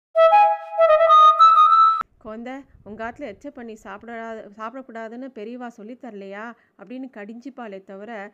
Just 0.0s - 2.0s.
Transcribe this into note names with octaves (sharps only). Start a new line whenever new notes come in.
E5
G#5
E5
D#5
E5
D#6
E6
D#6
E6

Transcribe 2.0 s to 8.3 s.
குழந்த உங்கள் ஆற்றுல எச்ச பண்ணி சாப்பிடாத சாப்பிடக்கூடாதுன்னு பெரியவா சொல்லித் தரலையா? அப்படின்னு கடிஞ்சிப்பாளே தவிர